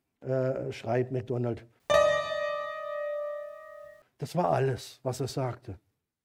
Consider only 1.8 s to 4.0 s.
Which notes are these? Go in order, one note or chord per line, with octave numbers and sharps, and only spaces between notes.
D5 D#5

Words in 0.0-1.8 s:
äh, schreibt McDonald,